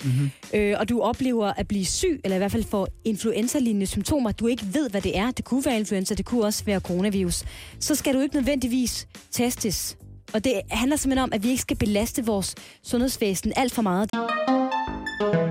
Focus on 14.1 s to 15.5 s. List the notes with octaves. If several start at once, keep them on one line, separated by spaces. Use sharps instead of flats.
A#3
D#5
C4
A5
G#1
A6
G#3
E3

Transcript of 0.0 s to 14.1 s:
Mm-hmm. øh, og du oplever at blive syg, eller i hvert fald få influenza-lignende symptomer, du ikke ved, hvad det er, det kunne være influenza, det kunne også være coronavirus, så skal du ikke nødvendigvis testes Og det handler simpelthen om, at vi ikke skal belaste vores sundhedsvæsen alt for meget.